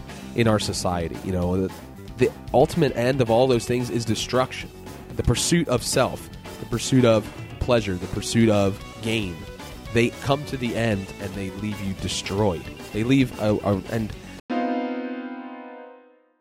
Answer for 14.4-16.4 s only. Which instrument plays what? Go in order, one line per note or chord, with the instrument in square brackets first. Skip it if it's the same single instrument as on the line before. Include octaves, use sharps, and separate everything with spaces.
[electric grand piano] B3 C4 D#4 F4 C5 F5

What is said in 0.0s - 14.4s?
in our society. You know, the, the ultimate end of all those things is destruction, the pursuit of self, the pursuit of pleasure, the pursuit of gain. They come to the end and they leave you destroyed. They leave a, a and